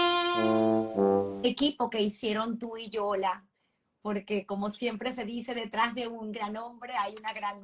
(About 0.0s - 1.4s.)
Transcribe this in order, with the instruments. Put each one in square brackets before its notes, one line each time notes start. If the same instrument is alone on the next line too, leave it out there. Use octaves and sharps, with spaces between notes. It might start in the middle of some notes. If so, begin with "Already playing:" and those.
Already playing: [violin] F4
[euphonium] A2
G2